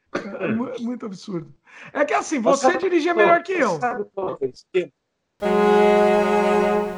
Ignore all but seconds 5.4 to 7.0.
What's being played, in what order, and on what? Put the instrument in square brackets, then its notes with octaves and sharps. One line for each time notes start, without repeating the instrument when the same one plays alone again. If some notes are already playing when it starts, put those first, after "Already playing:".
[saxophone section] F#3 G#3